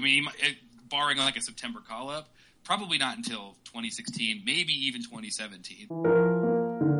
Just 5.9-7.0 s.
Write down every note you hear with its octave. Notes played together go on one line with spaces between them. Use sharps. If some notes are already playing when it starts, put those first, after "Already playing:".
Already playing: E3
F3 A#4
A#3
D3